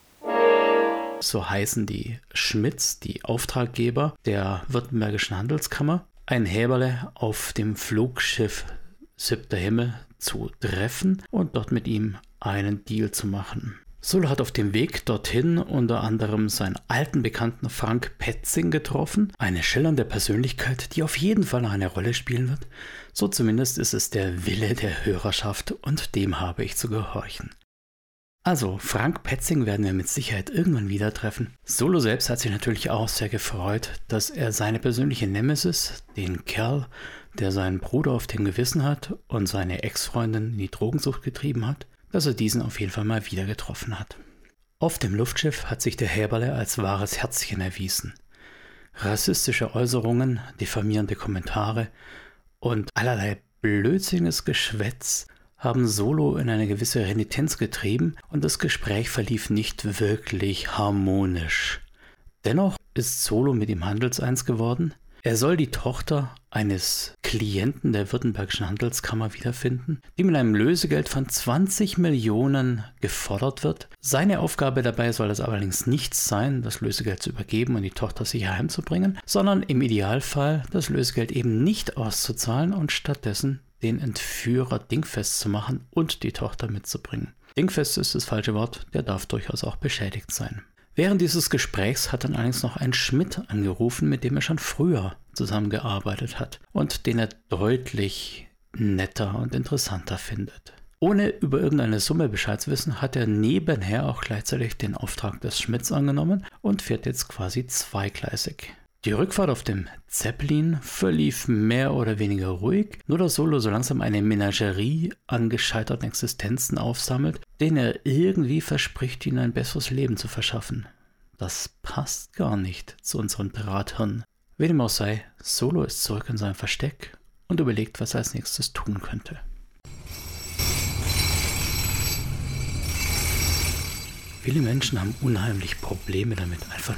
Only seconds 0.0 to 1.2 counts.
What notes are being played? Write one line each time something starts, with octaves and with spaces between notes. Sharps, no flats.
G#3 A#3 D4 E4 A#4 C#5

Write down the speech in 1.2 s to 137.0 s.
so heißen die Schmitz, die Auftraggeber der Württembergischen Handelskammer, ein Häberle auf dem Flugschiff Siebter Himmel zu treffen und dort mit ihm einen Deal zu machen. Solo hat auf dem Weg dorthin unter anderem seinen alten Bekannten Frank Petzing getroffen, eine schillernde Persönlichkeit, die auf jeden Fall eine Rolle spielen wird. So zumindest ist es der Wille der Hörerschaft und dem habe ich zu gehorchen. Also, Frank Petzing werden wir mit Sicherheit irgendwann wieder treffen. Solo selbst hat sich natürlich auch sehr gefreut, dass er seine persönliche Nemesis, den Kerl, der seinen Bruder auf dem Gewissen hat und seine Ex-Freundin in die Drogensucht getrieben hat, dass er diesen auf jeden Fall mal wieder getroffen hat. Auf dem Luftschiff hat sich der Häberle als wahres Herzchen erwiesen. Rassistische Äußerungen, diffamierende Kommentare und allerlei blödsinniges Geschwätz haben Solo in eine gewisse Renitenz getrieben und das Gespräch verlief nicht wirklich harmonisch. Dennoch ist Solo mit ihm handelseins geworden, er soll die Tochter eines Klienten der Württembergischen Handelskammer wiederfinden, die mit einem Lösegeld von 20 Millionen gefordert wird. Seine Aufgabe dabei soll es allerdings nicht sein, das Lösegeld zu übergeben und die Tochter sicher heimzubringen, sondern im Idealfall das Lösegeld eben nicht auszuzahlen und stattdessen den Entführer dingfest zu machen und die Tochter mitzubringen. Dingfest ist das falsche Wort, der darf durchaus auch beschädigt sein. Während dieses Gesprächs hat dann allerdings noch ein Schmidt angerufen, mit dem er schon früher zusammengearbeitet hat und den er deutlich netter und interessanter findet. Ohne über irgendeine Summe Bescheid zu wissen, hat er nebenher auch gleichzeitig den Auftrag des Schmidts angenommen und fährt jetzt quasi zweigleisig. Die Rückfahrt auf dem Zeppelin verlief mehr oder weniger ruhig, nur dass Solo so langsam eine Menagerie an gescheiterten Existenzen aufsammelt, denen er irgendwie verspricht, ihnen ein besseres Leben zu verschaffen. Das passt gar nicht zu unserem Drahthirn. Wie dem auch sei, Solo ist zurück in sein Versteck und überlegt, was er als nächstes tun könnte. Viele Menschen haben unheimlich Probleme damit, einfach